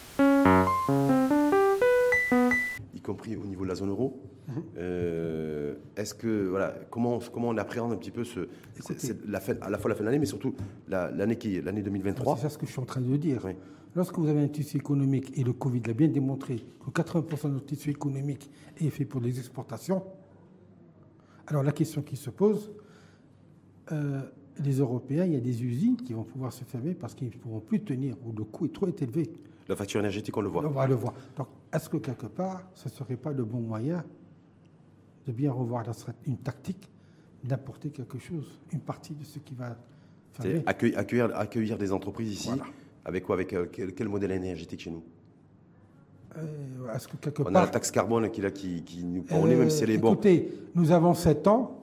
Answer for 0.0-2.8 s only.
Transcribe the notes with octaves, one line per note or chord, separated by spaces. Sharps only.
C#4
F#2
C6
C#3
C4
D4
G4
B4
B6
B3
B6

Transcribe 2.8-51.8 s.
y compris au niveau de la zone euro. Mhm. Euh, Est-ce que voilà, comment comment on appréhende un petit peu ce, la fin, à la fois la fin de l'année, mais surtout la- l'année qui est l'année 2023. C'est ça ce que je suis en train de dire. Oui. Lorsque vous avez un tissu économique, et le Covid l'a bien démontré, que 80% de notre tissu économique est fait pour les exportations, alors la question qui se pose, euh, les Européens, il y a des usines qui vont pouvoir se fermer parce qu'ils ne pourront plus tenir, ou le coût est trop élevé. La facture énergétique, on le voit. On va le voir. Donc, est-ce que quelque part, ce ne serait pas le bon moyen de bien revoir une tactique, d'apporter quelque chose, une partie de ce qui va fermer? accueillir, accueillir, accueillir des entreprises ici. Voilà. Avec quoi Avec euh, quel, quel modèle énergétique chez nous? Euh, Est-ce que quelque On a la taxe carbone qui, là, qui, qui nous prend au nez, même si elle est Euh, bonne. Écoutez, nous avons 7 ans.